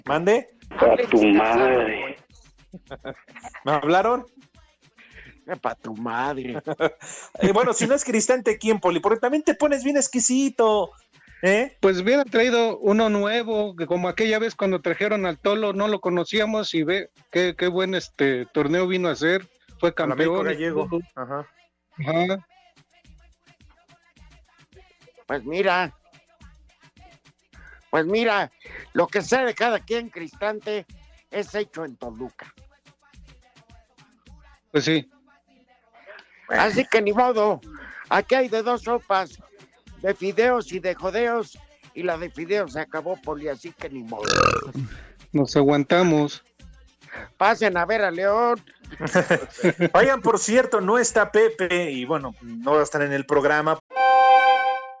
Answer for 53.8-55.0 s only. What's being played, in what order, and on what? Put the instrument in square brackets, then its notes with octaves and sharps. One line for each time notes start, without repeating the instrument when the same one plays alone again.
[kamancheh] C5 G5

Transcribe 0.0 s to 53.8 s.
mande. A tu madre. ¿Me hablaron? Para tu madre. Eh, bueno, si no es Cristante, ¿quién, Poli? Porque también te pones bien exquisito. ¿Eh? Pues hubiera traído uno nuevo, que como aquella vez cuando trajeron al Tolo, no lo conocíamos y ve qué, qué buen este torneo vino a hacer, fue campeón. Gallego. Ajá. Ajá. Pues mira. Pues mira, lo que sé de cada quien, Cristante, es hecho en Toluca. Pues sí. Así que ni modo. Aquí hay de dos sopas, de fideos y de jodeos. Y la de fideos se acabó, Poli, así que ni modo. Nos aguantamos. Pasen a ver a León. Oigan, por cierto, no está Pepe y bueno, no va a estar en el programa